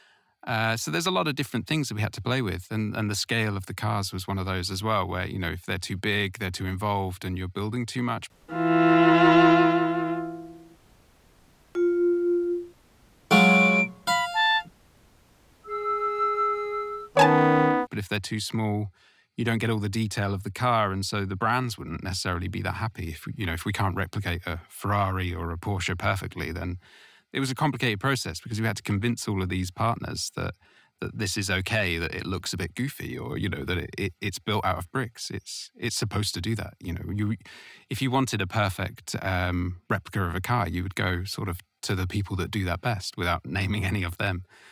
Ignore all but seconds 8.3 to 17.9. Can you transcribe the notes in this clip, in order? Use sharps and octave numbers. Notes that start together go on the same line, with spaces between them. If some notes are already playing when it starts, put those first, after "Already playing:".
E3 F4
F4
F#3 G#3 F4 D7
F5 B5
A5
G#4 E6
D#3 B3 C#4 D#4 C#5 G#5 A5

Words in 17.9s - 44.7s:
But if they're too small, you don't get all the detail of the car, and so the brands wouldn't necessarily be that happy. If you know if we can't replicate a Ferrari or a Porsche perfectly, then it was a complicated process because we had to convince all of these partners that that this is okay, that it looks a bit goofy, or you know that it, it, it's built out of bricks. It's it's supposed to do that. You know, you if you wanted a perfect um, replica of a car, you would go sort of to the people that do that best, without naming any of them.